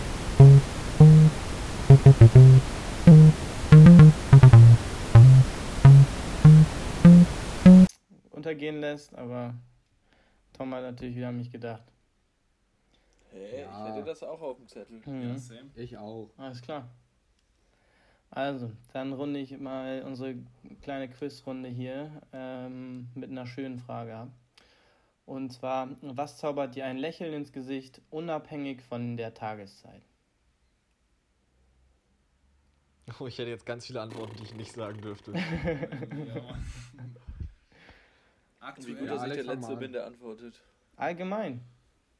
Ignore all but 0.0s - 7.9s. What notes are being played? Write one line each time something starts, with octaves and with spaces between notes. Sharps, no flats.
C#3
D#3
C#3
C#3
A#2
C3
F3
D#3
D#3
F3
D#3
C#3
C3
A#2
A#2
C3
C#3
D#3
F3
F#3